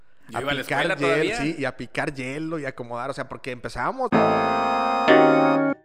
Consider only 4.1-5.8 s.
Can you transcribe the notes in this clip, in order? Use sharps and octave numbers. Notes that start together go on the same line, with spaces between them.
A1 A3 A#3 C4 D#5 D#6
D#3 C#4 F#4 G4 A6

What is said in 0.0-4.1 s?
Yo a picar hielo, sí, y a picar hielo y acomodar, o sea, porque empezábamos